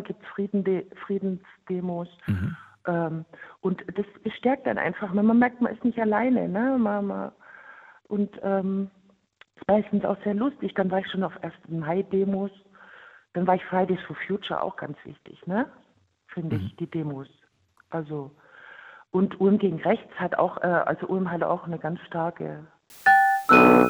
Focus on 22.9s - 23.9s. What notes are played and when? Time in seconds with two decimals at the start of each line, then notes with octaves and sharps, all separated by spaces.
23.06 G5 F#6 A6
23.49 B1 D3 B3 E6 F#6 D#7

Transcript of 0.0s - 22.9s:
gibt es Frieden, Friedensdemos. Mhm. Ähm, und das bestärkt dann einfach, man merkt, man ist nicht alleine. Ne? Man, man, und ähm, meistens auch sehr lustig. Dann war ich schon auf 1. Mai-Demos. Dann war ich Fridays for Future auch ganz wichtig, ne? Finde mhm. ich, die Demos. Also, und Ulm gegen Rechts hat auch, äh, also Ulm hat auch eine ganz starke